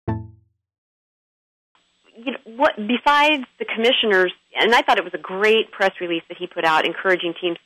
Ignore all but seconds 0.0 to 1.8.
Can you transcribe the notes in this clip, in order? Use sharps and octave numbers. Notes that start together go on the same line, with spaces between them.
F2 A2 A3 E4 A5